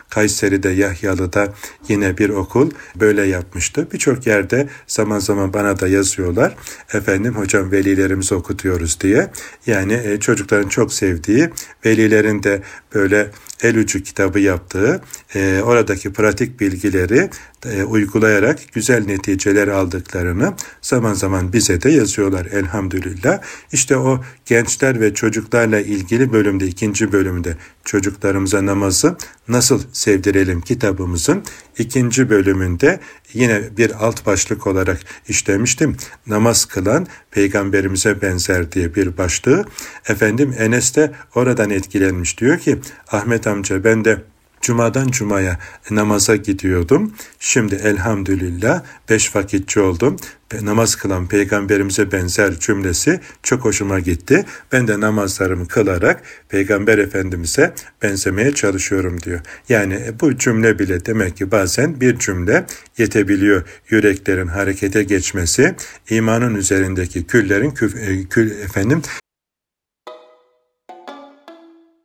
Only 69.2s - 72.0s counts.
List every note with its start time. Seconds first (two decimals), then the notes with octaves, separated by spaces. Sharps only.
70.07 B4 D#5
70.89 F3 F#5
71.08 C#4 D5
71.48 E4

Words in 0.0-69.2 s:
Kayseri'de Yahyalı'da yine bir okul böyle yapmıştı. Birçok yerde zaman zaman bana da yazıyorlar. Efendim hocam velilerimizi okutuyoruz diye. Yani e, çocukların çok sevdiği, velilerin de böyle el ucu kitabı yaptığı, e, oradaki pratik bilgileri e, uygulayarak güzel neticeler aldıklarını zaman zaman bize de yazıyorlar elhamdülillah. İşte o gençler ve çocuklarla ilgili bölümde ikinci bölümde çocuklarımıza namazı nasıl sevdirelim kitabımızın ikinci bölümünde yine bir alt başlık olarak işlemiştim. Namaz kılan peygamberimize benzer diye bir başlığı. Efendim Enes de oradan etkilenmiş diyor ki Ahmet amca ben de Cumadan cumaya namaza gidiyordum. Şimdi elhamdülillah beş vakitçi oldum namaz kılan peygamberimize benzer cümlesi çok hoşuma gitti. Ben de namazlarımı kılarak peygamber efendimize benzemeye çalışıyorum diyor. Yani bu cümle bile demek ki bazen bir cümle yetebiliyor yüreklerin harekete geçmesi, imanın üzerindeki küllerin küf, e, kül efendim